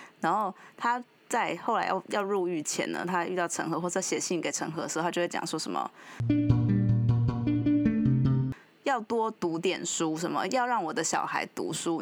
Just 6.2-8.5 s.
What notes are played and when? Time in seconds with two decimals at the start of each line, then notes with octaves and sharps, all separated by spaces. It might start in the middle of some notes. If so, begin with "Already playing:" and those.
Already playing: A#2
6.30 D4
6.49 A#2
6.69 G3
6.89 A#2
7.08 A#2
7.28 A#2
7.47 D4
7.66 D4
7.85 A3
8.05 C3
8.25 C3